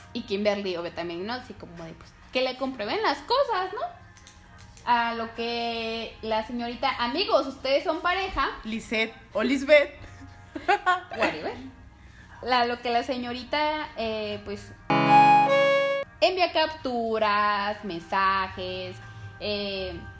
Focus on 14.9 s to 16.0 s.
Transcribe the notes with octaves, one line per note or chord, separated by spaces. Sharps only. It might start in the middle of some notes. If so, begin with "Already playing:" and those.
Already playing: C#3 E3 G#3
G#5
C#5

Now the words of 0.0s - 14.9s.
Y Kimberly, obvio, también, ¿no? Así como de pues que le comprueben las cosas, ¿no? A lo que la señorita, amigos, ustedes son pareja, Lisette o Lisbeth. whatever. La, lo que la señorita, eh, pues,